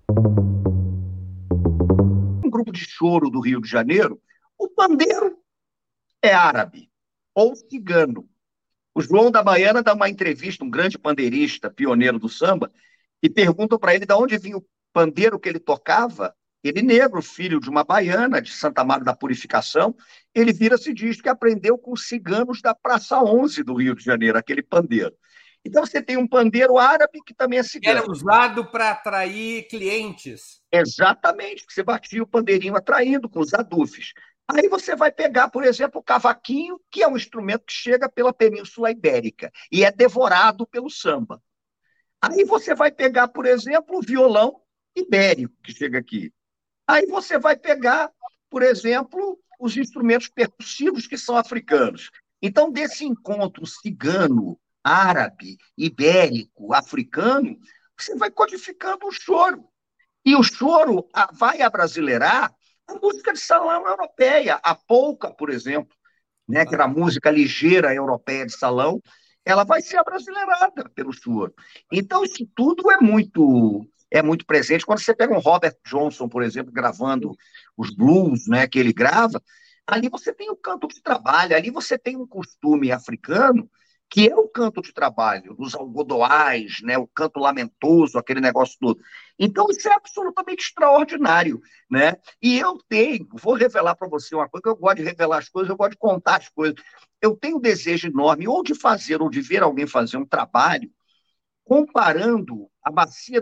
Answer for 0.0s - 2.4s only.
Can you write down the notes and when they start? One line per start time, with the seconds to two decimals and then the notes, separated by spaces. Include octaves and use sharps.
0.09 G#2
0.17 A2
0.25 G#2
0.37 G2
0.66 F#2
1.51 F2
1.65 E2
1.80 F2
1.90 F#2
1.99 G2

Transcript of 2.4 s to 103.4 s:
um grupo de choro do Rio de Janeiro, o pandeiro é árabe ou cigano. O João da Baiana dá uma entrevista, um grande pandeirista, pioneiro do samba, e perguntam para ele de onde vinha o pandeiro que ele tocava. Ele, negro, filho de uma baiana de Santa Maria da Purificação, ele vira-se e diz que aprendeu com os ciganos da Praça 11 do Rio de Janeiro, aquele pandeiro. Então você tem um pandeiro árabe que também é cigano. Era usado para atrair clientes. Exatamente, você batia o pandeirinho atraindo com os adufes. Aí você vai pegar, por exemplo, o cavaquinho, que é um instrumento que chega pela Península Ibérica e é devorado pelo samba. Aí você vai pegar, por exemplo, o violão ibérico que chega aqui. Aí você vai pegar, por exemplo, os instrumentos percussivos que são africanos. Então, desse encontro cigano, árabe, ibérico, africano, você vai codificando o choro. E o choro vai abrasileirar a música de salão europeia, a polca, por exemplo, né, que era a música ligeira europeia de salão, ela vai ser abrasileirada pelo choro. Então, isso tudo é muito é muito presente. Quando você pega um Robert Johnson, por exemplo, gravando os blues né, que ele grava, ali você tem o canto de trabalho, ali você tem um costume africano que é o canto de trabalho, dos algodoais, né, o canto lamentoso, aquele negócio todo. Então, isso é absolutamente extraordinário. Né? E eu tenho, vou revelar para você uma coisa, que eu gosto de revelar as coisas, eu gosto de contar as coisas. Eu tenho um desejo enorme, ou de fazer, ou de ver alguém fazer um trabalho comparando a bacia